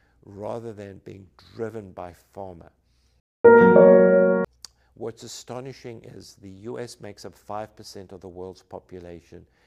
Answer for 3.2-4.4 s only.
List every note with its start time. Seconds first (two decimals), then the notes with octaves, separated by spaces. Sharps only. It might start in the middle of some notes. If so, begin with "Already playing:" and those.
3.44 A#3 A#4
3.61 F#3
3.75 A#3 C#5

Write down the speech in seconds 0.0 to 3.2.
rather than being driven by pharma.